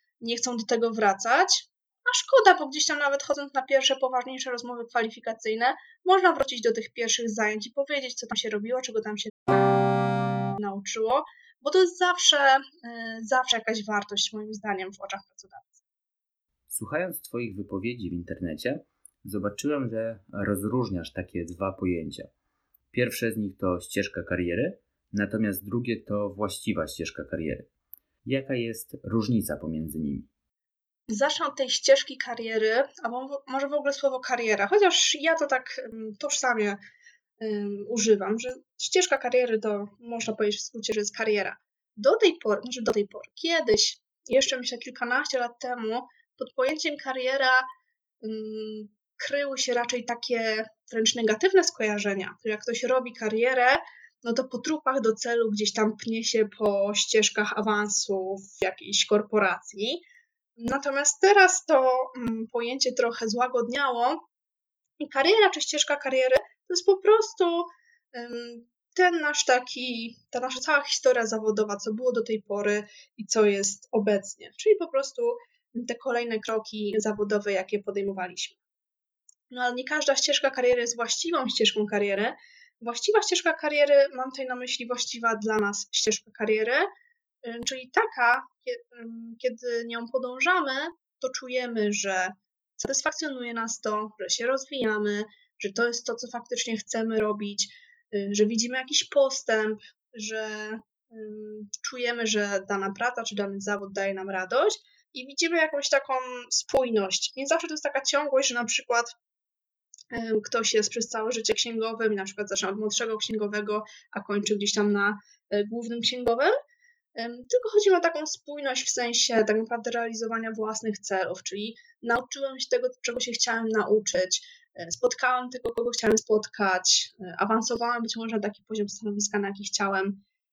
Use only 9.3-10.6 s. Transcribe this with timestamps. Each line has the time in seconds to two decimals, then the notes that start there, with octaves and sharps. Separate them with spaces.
9.48 C3 G3 A#3 G4 D5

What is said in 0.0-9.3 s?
nie chcą do tego wracać. A szkoda, bo gdzieś tam nawet chodząc na pierwsze, poważniejsze rozmowy kwalifikacyjne, można wrócić do tych pierwszych zajęć i powiedzieć, co tam się robiło, czego tam się